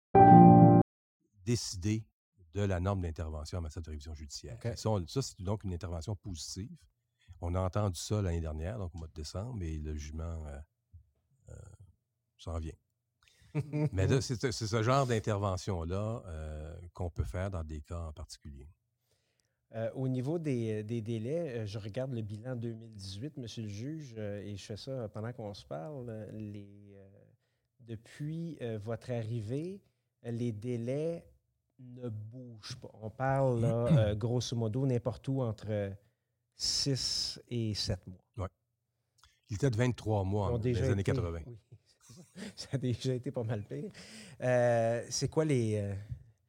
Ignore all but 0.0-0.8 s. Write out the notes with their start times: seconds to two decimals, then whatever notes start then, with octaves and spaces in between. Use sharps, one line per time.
0.14 A#1 G4 G5
0.30 A#2 F3
0.44 A#1
0.59 A#2 F3